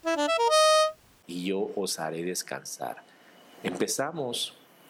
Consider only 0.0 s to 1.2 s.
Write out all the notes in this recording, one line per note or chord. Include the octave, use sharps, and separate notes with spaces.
E4
D4
E5
A#4
D#5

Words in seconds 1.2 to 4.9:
y yo os haré descansar. Empezamos